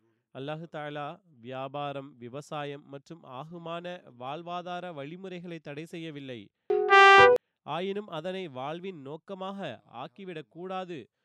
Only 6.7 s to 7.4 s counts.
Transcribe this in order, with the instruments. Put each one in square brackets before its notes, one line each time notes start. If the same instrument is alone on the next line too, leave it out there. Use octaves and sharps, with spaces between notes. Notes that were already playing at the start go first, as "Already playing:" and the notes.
Already playing: [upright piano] F#4 G#4
[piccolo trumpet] G4
[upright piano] B4